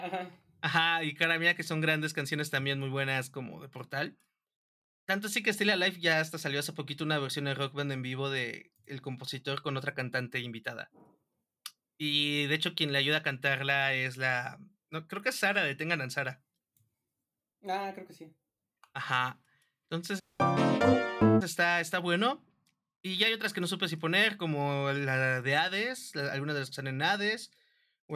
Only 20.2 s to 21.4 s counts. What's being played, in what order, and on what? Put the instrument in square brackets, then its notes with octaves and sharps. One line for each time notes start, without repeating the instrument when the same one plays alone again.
[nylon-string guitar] C#3 F3 D5 [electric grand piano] G5 D6
[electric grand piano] A3 C4 D#4
[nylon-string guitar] D2 G2 C4 [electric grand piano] A#4 D5 F5
[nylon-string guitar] F#4
A2 A3 E4